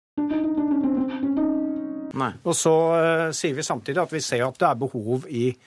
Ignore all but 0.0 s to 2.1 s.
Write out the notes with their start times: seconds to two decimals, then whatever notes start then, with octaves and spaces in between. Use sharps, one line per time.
0.17 D4
0.30 D#4
0.44 D#4
0.57 D4
0.71 C#4
0.83 C4
0.97 C4
1.23 C#4
1.37 D#4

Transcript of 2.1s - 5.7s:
Nei. Og så uh, sier vi samtidig at vi ser at det er behov i